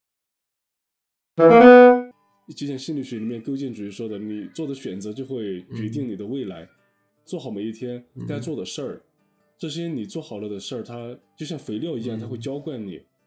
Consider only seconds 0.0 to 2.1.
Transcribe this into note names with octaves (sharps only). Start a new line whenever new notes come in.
E3
A#3
B3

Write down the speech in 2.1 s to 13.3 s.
就像心理学里面构建主义说的，你做的选择就会决定你的未来。做好每一天该做的事儿，这些你做好了的事儿，它就像肥料一样，它会浇灌你，